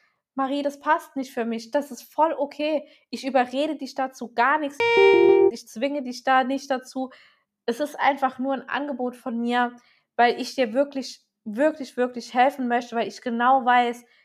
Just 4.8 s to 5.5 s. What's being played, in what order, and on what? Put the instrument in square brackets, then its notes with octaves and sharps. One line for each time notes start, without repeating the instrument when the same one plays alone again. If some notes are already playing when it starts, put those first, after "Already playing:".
Already playing: [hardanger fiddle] A#4
[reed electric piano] G4
F4
G4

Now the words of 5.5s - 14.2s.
Ich zwinge dich da nicht dazu. Es ist einfach nur ein Angebot von mir, weil ich dir wirklich, wirklich, wirklich helfen möchte, weil ich genau weiß,